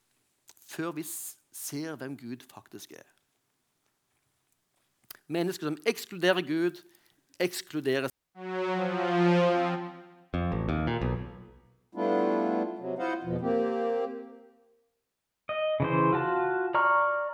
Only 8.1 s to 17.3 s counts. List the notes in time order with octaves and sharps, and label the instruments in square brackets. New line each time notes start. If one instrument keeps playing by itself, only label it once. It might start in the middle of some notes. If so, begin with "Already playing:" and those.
[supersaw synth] F#3
F3
C4
[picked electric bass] F2
A1
D#2
A#2
B1
[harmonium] G3 A3 B3 D4 E4 F4
C3 F#3
E4 F4 C5 D#5 F5 F#5
E2 B2 F3
A#3 C4 G4
[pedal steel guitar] D#5
C#3 E3 C5
F4 F#4 A5
D5 A#5 C#6 F6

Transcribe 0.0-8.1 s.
Før vi ser hvem Gud faktisk er. Mennesker som ekskluderer Gud, ekskluderer